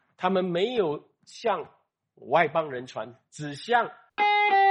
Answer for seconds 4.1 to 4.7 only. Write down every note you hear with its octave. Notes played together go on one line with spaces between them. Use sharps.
G#4
G4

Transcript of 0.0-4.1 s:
他们没有向外邦人传，只向